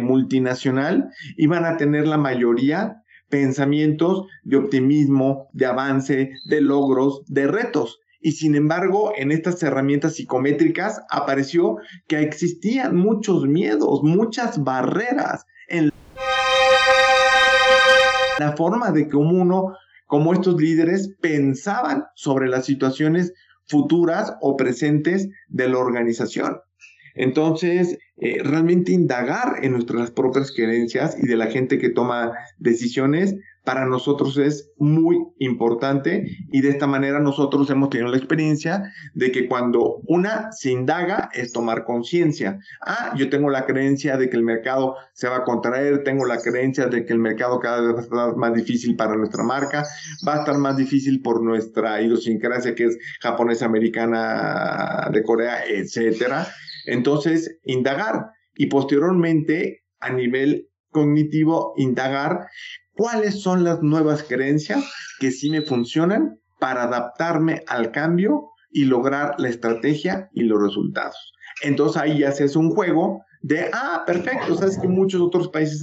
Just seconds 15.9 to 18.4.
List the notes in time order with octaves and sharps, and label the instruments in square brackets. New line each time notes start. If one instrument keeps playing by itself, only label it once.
[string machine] C5 G5 D#6 G6 A#6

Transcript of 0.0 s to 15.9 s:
multinacional, iban a tener la mayoría pensamientos de optimismo, de avance, de logros, de retos. Y sin embargo, en estas herramientas psicométricas apareció que existían muchos miedos, muchas barreras en